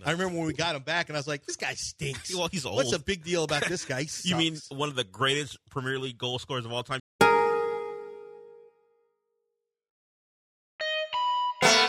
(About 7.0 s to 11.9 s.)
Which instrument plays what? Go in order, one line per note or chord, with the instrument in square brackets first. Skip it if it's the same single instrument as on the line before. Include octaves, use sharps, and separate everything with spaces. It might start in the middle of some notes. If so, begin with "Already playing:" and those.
[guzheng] G#4 A#4 G#5
[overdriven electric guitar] D#5
B5
[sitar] A3 B3 [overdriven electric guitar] A#4 F5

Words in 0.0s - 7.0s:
I remember when we got him back, and I was like, "This guy stinks." Well, he's old. What's the big deal about this guy? He You mean one of the greatest Premier League goal scorers of all time?